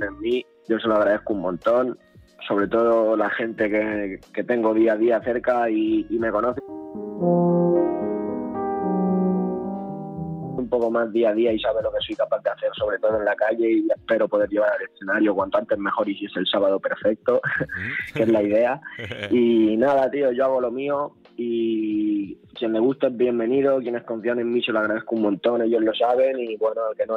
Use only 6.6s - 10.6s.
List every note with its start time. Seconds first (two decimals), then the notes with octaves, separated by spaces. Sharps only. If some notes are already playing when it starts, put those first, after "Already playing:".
Already playing: G4
6.68 D#4
6.95 G#3
7.21 F3 B3
7.48 G4
7.75 D#4
8.02 G#3
8.29 B3
8.54 G4
8.82 F#3 D#4
9.08 G#3
9.36 B3
9.62 G3
9.89 D#3
10.16 E2
10.43 C3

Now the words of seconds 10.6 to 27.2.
un poco más día a día y sabe lo que soy capaz de hacer, sobre todo en la calle y espero poder llevar al escenario cuanto antes mejor y si es el sábado perfecto, que es la idea. Y nada, tío, yo hago lo mío y quien le guste es bienvenido, quienes confían en mí se lo agradezco un montón, ellos lo saben y bueno, al que no